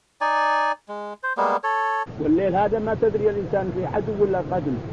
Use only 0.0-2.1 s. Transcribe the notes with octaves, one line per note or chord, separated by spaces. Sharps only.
D#4 D5 G#5
G#3
C5
G3 G#3 A#3 B3
A4 C#5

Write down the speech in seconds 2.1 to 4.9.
والليل هذا ما تدري الإنسان في عدو ولا قدم.